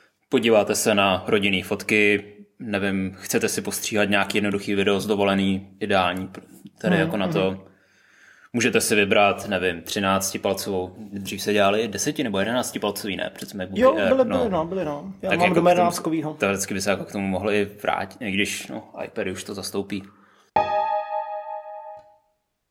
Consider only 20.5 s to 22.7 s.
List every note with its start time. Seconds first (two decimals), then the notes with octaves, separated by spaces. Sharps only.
20.56 D#5 G#5 A5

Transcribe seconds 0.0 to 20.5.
podíváte se na rodinné fotky, nevím, chcete si postříhat nějaký jednoduchý video z dovolený, ideální, tady mm, jako na to. Mm. Můžete si vybrat, nevím, 13 palcovou, dřív se dělali 10 nebo 11 palcový, ne? Přece MacBooky jo, byly, byly, no. no, byly, no. Já tak mám jako doma 11 Teoreticky by se jako k tomu mohli vrátit, i když no, iPady už to zastoupí.